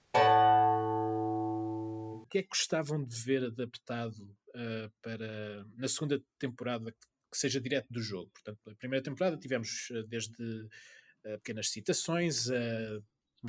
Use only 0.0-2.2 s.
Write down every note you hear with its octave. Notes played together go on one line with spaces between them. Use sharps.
A2 F#5 A5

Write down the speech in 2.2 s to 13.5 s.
que é que gostavam de ver adaptado uh, para na segunda temporada que seja direto do jogo? Portanto, na primeira temporada tivemos uh, desde pequenas citações, Uhum.